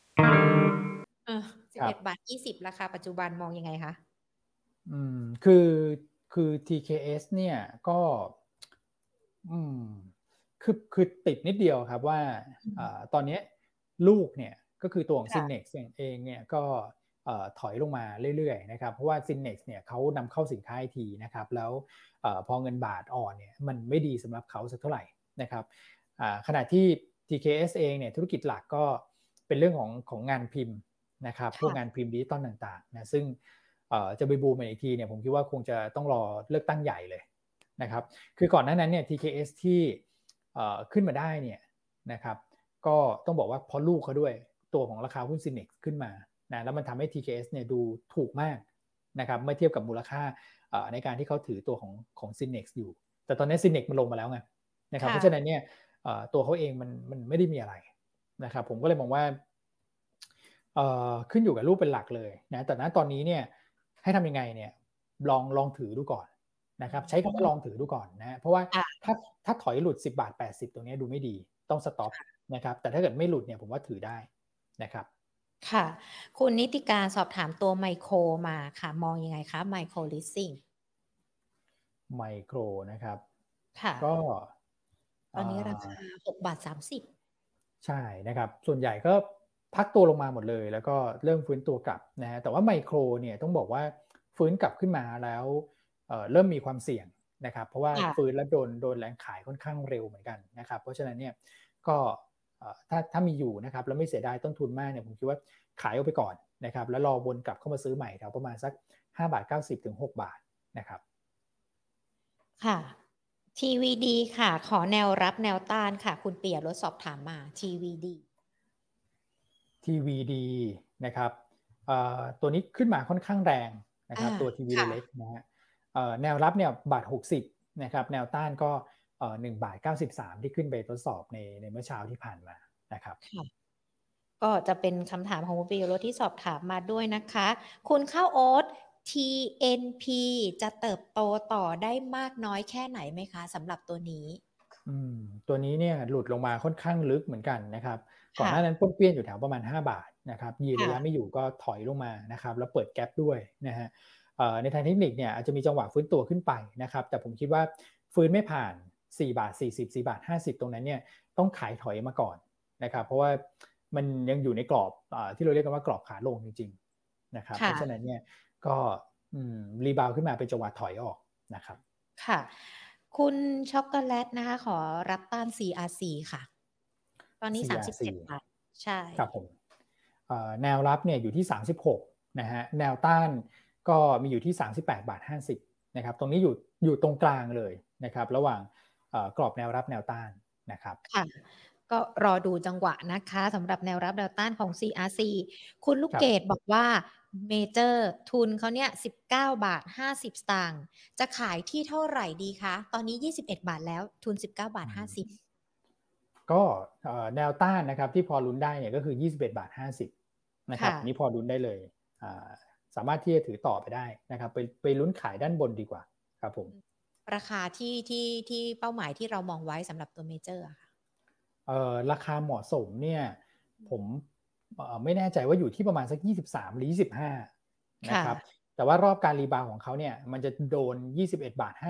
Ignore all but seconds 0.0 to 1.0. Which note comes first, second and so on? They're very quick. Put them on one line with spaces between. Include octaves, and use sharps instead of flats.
D#3 A#3 D3 G3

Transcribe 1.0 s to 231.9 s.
เออสิบเอ็ดบาทยี่สิบราคาปัจจุบันมองยังไงคะอืม คือ คือ TKS เนี่ย ก็อืมคือคือติดนิดเดียวครับว่าอตอนนี้ลูกเนี่ยก็คือตัวของซินเน็กเองเนี่ยก็ถอยลงมาเรื่อยๆนะครับเพราะว่าซินเน็กเนี่ยเขานำเข้าสินค้าไอทีนะครับแล้วพอเงินบาทอ่อนเนี่ยมันไม่ดีสำหรับเขาสักเท่าไหร่นะครับขณะที่ TKS เองเนี่ยธุรกิจหลักก็ เป็นเรื่องของของงานพิมพ์นะครับพวกงานพิมพ์ดิจิตอลต่างๆนะซึ่งจะไปบูมอีกทีเนี่ยผมคิดว่าคงจะต้องรอเลือกตั้งใหญ่เลยนะครับ คือก่อนหน้านั้นเนี่ย TKS ที่ ขึ้นมาได้เนี่ยนะครับก็ต้องบอกว่าเพราะลูกเขาด้วยตัวของราคาหุ้นซินเน็กขึ้นมา นะแล้วมันทำให้ TKS เนี่ยดู ถูกมากนะครับเมื่อเทียบกับมูลค่าในการที่เขาถือตัวของของซินเน็กอยู่แต่ตอนนี้ซินเน็กมันลงมาแล้วไงนะครับเพราะฉะนั้นเนี่ยตัวเขาเองมันมันไม่ได้มีอะไรนะครับผมก็เลยมองว่าขึ้นอยู่กับรูปเป็นหลักเลยนะแต่ณตอนนี้เนี่ยให้ทำยังไงเนี่ยลองลองถือดูก่อนนะครับใช้คำว่าลองถือดูก่อนนะเพราะว่าถ้า ถ้าถอยหลุด 10 บาท 80 ตรงนี้ดูไม่ดี ต้องสต็อปนะครับแต่ถ้าเกิดไม่หลุดเนี่ยผมว่าถือได้นะครับค่ะคุณนิติการสอบถามตัวไมโครมาค่ะ มองยังไงคะไมโครลิสซิ่งไมโครนะครับค่ะ ก็ตอนนี้ราคา 6บาท 30ใช่นะครับ ส่วนใหญ่ก็ พักตัวลงมาหมดเลย แล้วก็เริ่มฟื้นตัวกลับนะฮะแต่ว่าไมโครเนี่ยต้องบอกว่าฟื้นกลับขึ้นมาแล้วเริ่มมีความเสี่ยงนะครับ เพราะว่าฟื้นและโดนโดนแรงขายค่อนข้างเร็วเหมือนกันนะครับ เพราะฉะนั้นเนี่ยก็ถ้าถ้ามีอยู่นะครับแล้วไม่เสียดายต้นทุนมากเนี่ยผมคิดว่าขายออกไปก่อนนะครับ แล้วรอวนกลับเข้ามาซื้อใหม่แถวประมาณสัก 5บาท90ถึง6บาท นะครับค่ะ TVD ค่ะ ขอแนวรับแนวต้านค่ะ คุณเปียรถสอบถามมา TVD TVD นะครับตัวนี้ขึ้นมาค่อนข้างแรง นะครับ ตัว TV เล็กนะฮะ แนวรับเนี่ยบาท 60นะครับแนวต้านก็ หนึ่งบาท 93 ที่ขึ้นไปทดสอบในในเมื่อเช้าที่ผ่านมา นะครับก็จะเป็นคำถามของคุณปิยรสที่สอบถามมาด้วยนะคะคุณข้าวโอ๊ต TNP จะเติบโตต่อได้มากน้อยแค่ไหนไหมคะสำหรับตัวนี้อืมตัวนี้เนี่ยหลุดลงมาค่อนข้างลึกเหมือนกันนะครับ ก่อนหน้านั้นป้นเปี้ยนอยู่แถวประมาณ 5 บาทนะครับยีระยะไม่อยู่ก็ถอยลงมานะครับแล้วเปิดแกลบด้วยนะฮะ ในทางเทคนิคเนี่ยอาจจะมีจังหวะฟื้นตัวขึ้นไปนะครับ แต่ผมคิดว่าฟื้นไม่ผ่าน 4 บาท 40 4 บาท 50 ตรงนั้นเนี่ย ต้องขายถอยมาก่อนนะครับ เพราะว่ามันยังอยู่ในกรอบอที่เราเรียกกันว่ากรอบขาลงจริงๆ นะครับ เพราะฉะนั้นเนี่ยก็รีบาวขึ้นมาเป็นจังหวะถอยออกนะครับค่ะคุณช็อกโกแลตนะคะ ขอ รับต้าน CRC ค่ะ ตอนนี้สามสิบเจ็ดบาทใช่ ครับผมแนวรับเนี่ยอยู่ที่สามสิบหกนะฮะ แนวต้านก็มีอยู่ที่สามสิบแปดบาทห้าสิบนะครับตรงนี้อยู่อยู่ตรงกลางเลยนะครับระหว่างกรอบแนวรับแนวต้านนะครับค่ะ ก็รอดูจังหวะนะคะสำหรับแนวรับแนวต้านของ CRC คุณลูกเกดบอกว่าเมเจอร์ทุนเขาเนี่ย 19 บาท 50 สตางค์ จะขายที่เท่าไหร่ดีคะ ตอนนี้ 21 บาทแล้วทุน 19 บาท 50 ก็ แนวต้านนะครับที่พอลุ้นได้เนี่ยก็คือ 21 บาท 50 นะครับนี่พอลุ้นได้เลย สามารถที่จะถือต่อไปได้นะครับ ไปไปลุ้นขายด้านบนดีกว่าครับผมราคาที่ที่ที่เป้าหมายที่เรามองไว้สำหรับตัวเมเจอร์ค่ะเอ่อราคาเหมาะสมเนี่ยผมไม่แน่ใจว่าอยู่ที่ประมาณสัก 23 หรือ 25 นะครับ แต่ว่ารอบการ rebound ของเขาเนี่ย มันจะโดน 21 บาท